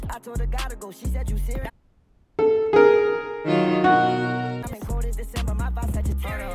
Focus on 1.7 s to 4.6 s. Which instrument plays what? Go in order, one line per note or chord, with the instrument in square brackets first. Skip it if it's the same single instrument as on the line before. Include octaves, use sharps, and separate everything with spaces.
[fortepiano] A4
G#4 A#4
[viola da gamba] D#3 F#3 F4
[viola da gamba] B2 A#4 [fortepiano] F#4